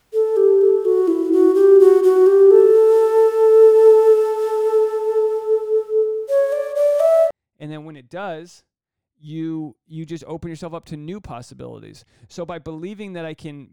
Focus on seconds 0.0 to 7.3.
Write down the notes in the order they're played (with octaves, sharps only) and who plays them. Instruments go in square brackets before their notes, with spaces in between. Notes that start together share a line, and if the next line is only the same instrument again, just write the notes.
[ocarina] A4
G4
A4
F#4
E4
F#4
G4
F#4
F#4
G4
A4
C#5
D5
D5
E5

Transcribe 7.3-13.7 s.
And then when it does you you just open yourself up to new possibilities so by believing that i can